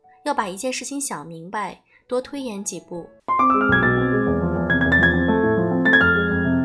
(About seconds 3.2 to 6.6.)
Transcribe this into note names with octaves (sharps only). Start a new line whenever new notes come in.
C6
C4 D6
E6
G#3
F6
B1 G#6
B2 A6
C4
G#3
E2
F3
E2
C3 G#6
G#6
E2
A6
F3 G#6
C4
A3
A2
F3
C4
A3 A6
G#6
F2 F6
G#3
F2
C3